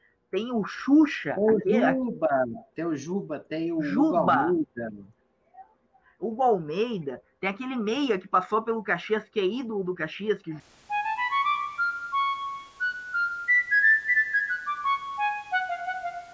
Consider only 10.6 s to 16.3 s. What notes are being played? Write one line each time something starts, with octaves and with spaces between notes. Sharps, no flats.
G#5
A5
B5
C#6
D6
F6
C#6
F#6
F6
B6
G#6
A6
B6
A6
G#6
F#6
D6
C#6
G#5
F#5
F5
F#5
F5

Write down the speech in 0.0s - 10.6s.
tem o Xuxa. O Juba, tem o Juba, tem o Juba. O Almeida, tem aquele meia que passou pelo Caxias, que é ídolo do Caxias, que